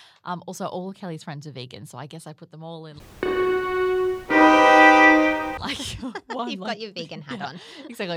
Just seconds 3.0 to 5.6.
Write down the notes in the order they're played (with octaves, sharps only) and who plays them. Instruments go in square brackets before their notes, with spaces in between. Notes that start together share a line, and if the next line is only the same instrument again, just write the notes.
[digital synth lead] F#4
[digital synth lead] D#4 [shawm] G4 [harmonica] B4 C5 [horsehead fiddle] D#5 G5